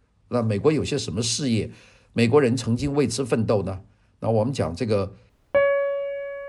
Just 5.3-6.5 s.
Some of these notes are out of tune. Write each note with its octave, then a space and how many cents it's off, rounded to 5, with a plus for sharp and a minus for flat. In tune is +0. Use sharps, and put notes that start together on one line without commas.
C#5 +20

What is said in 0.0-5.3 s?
那美国有些什么事业，美国人曾经为之奋斗呢？那我们讲这个